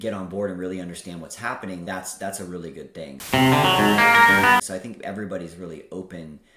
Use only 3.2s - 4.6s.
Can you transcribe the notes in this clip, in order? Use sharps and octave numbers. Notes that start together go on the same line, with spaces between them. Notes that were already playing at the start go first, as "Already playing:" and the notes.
C3
D3
F#3
G#2
A#3
A#4
G2
B3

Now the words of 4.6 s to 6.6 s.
So I think everybody's really open